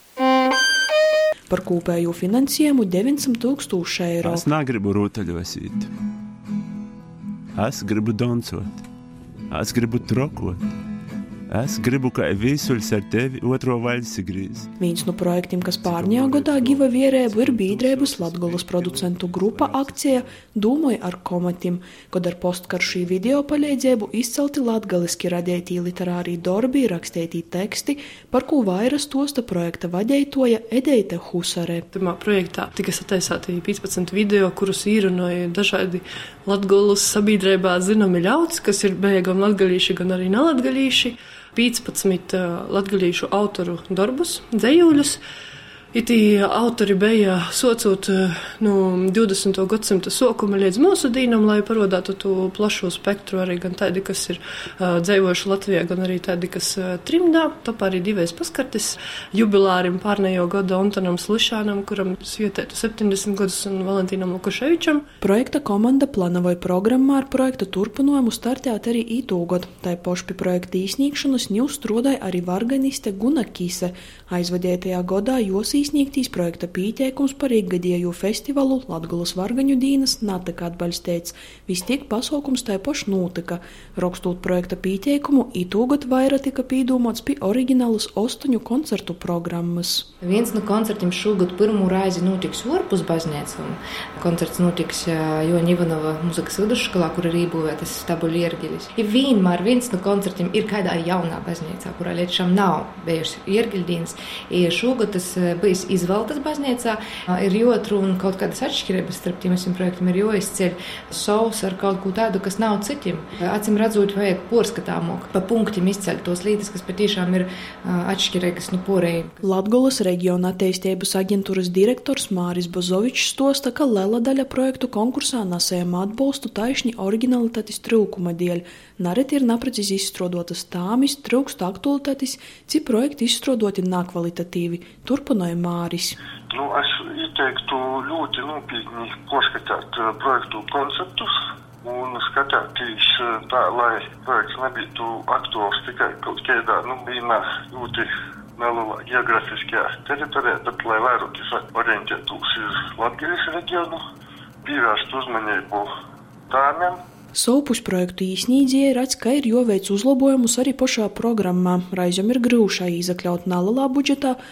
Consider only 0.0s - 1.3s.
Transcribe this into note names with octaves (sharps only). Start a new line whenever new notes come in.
C4
G6
D#5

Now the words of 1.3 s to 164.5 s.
par kopējo finansējumu 900 tūkstošu eiro. Es negribu rūtaļosīt. Es gribu dancot. Es gribu trokot. Es gribu, ka visuļs ar tevi otro vaļsi grīz. Viens no projektiem, kas pārņā gadā giva vierēbu, ir Bīdrēbas Latgolas producentu grupa akcija Dūmoja ar komatim, kad ar postkaršī video palīdzību izcelti latgaliski radētī literārī darbi, rakstītī teksti, par ko vairas tosta projekta vadētoja Edeite Husare. Pirmā projektā tika sataisāti 15 video, kurus īrunoja dažādi Latgolas sabiedrībā zināmi ļauts, kas ir beigam latgalīši, gan arī nelatgalīši. 15 latgadījušu autoru darbus, dzējuļus. Itī autori bija socot no 20. gadsimta sākuma līdz mūsu dīnam, lai parādītu to plašo spektru, arī gan tādi, kas ir uh, dzīvojuši Latvijā, gan arī tādi, kas uh, trimdā. Tāpēc arī divas paskartes jubilārim pārnējo gadu Antonam Slišanam, kuram svietētu 70 gadus, un Valentīnam Lukaševičam. Projekta komanda plānoja programmā ar projekta turpinājumu startēt arī ītūgad. Tā poši pie projekta īsnīgšanas ņūs strādāja arī varganiste Guna Kise. Aizvadētajā gadā jos izsniegtīs projekta pieteikums par ikgadējo festivālu Latgulas Vargaņu dīnas natika atbalstīts. Vistiek pasaukums tā paši notika. Rakstot projekta pieteikumu, itūgat vairāk tika pīdūmots pie oriģinālas ostoņu koncertu programmas. Viens no koncertiem šogad pirmo reizi notiks Orpus baznīcā. Koncerts notiks Joņa Ivanova muzikas vidusskolā, kur ir ībūvētas stabuļu iergiļas. Ja vienmēr viens no koncertiem ir kādā jaunā baznīcā, kurā līdz šim nav bijusi iergiļdienas, ja šogad tas bijis izvēlētas baznīcā, ir jotrūna kaut kādas atšķirības starp tiem visiem projektiem, ir joizceļ savs ar kaut ko tādu, kas nav citiem. Acim redzot, vajag porskatāmāk, pa punktiem izceļ tos līdzes, kas patiešām ir atšķirīgas no porējiem. Latgolas reģiona attīstības aģentūras direktors Māris Bozovičs stosta, ka liela daļa projektu konkursā nesējama atbalstu taišņi originalitātes trūkuma dēļ. Nareti ir neprecīzi izstrādotas tāmis, trūkst aktualitātes, cik projekti izstrādoti nekvalitatīvi. Turpināja Māris. Nu, es ieteiktu ļoti nopietni porskatīt projektu konceptus un skatīties tā, lai projekts nebūtu aktuāls tikai kaut kādā, nu, vienmēr ļoti nelielā geogrāfiskajā teritorijā, bet lai vairāk orientētos uz Latvijas reģionu, pievērst uzmanību tādiem Sopus projektu īsnīdzēja redz, ka ir joveic uzlabojumus arī pašā programmā. Raizam ir grūšā izakļaut nalelā budžetā